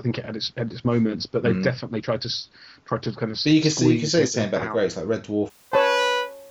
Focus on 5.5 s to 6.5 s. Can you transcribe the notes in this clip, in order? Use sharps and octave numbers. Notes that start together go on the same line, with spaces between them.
B4 C#5 A5